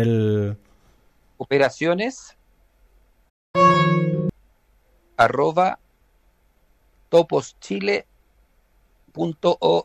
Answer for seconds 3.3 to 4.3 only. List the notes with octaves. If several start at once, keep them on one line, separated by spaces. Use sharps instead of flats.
F3 C#5
D#3
F3
F#3